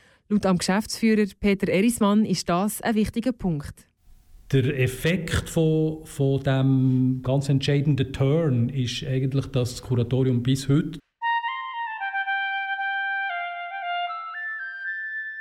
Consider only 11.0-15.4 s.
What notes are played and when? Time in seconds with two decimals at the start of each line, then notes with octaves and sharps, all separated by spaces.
11.21 A#5
11.42 A#5
11.48 C6
11.73 A#5
11.87 A5
12.00 G5
12.12 G5
12.26 G5
12.78 G5
13.30 F5
13.71 G5
13.82 F5
14.08 E6
14.34 A6
14.59 G6
14.86 A6